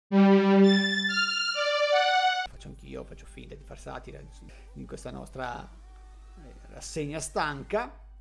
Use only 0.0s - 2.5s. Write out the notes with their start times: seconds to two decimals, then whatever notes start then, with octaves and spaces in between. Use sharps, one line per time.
0.10 G3
0.62 A6
1.08 F6
1.54 D5
1.91 F#5